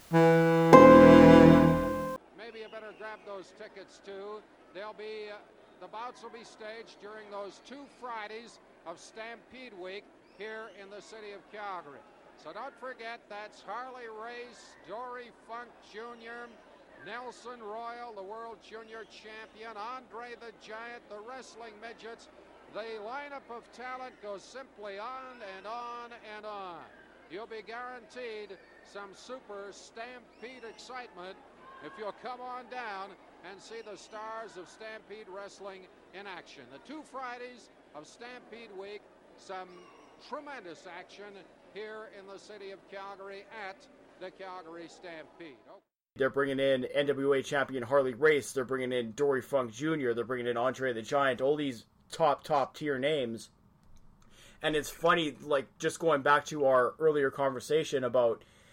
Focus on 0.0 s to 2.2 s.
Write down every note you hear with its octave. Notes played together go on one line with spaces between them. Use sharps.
E3
E1 C5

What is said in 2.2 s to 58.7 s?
Maybe you better grab those tickets too. They'll be uh, the bouts will be staged during those two Fridays of Stampede Week here in the city of Calgary. So don't forget that's Harley Race, Dory Funk Jr., Nelson Royal, the World Junior Champion, Andre the Giant, the Wrestling Midgets. The lineup of talent goes simply on and on and on. You'll be guaranteed some super stampede excitement if you'll come on down and see the stars of Stampede Wrestling in action. The two Fridays of Stampede Week, some tremendous action here in the city of Calgary at the Calgary Stampede. Okay. They're bringing in NWA champion Harley Race. They're bringing in Dory Funk Jr. They're bringing in Andre the Giant. All these top, top tier names. And it's funny, like, just going back to our earlier conversation about,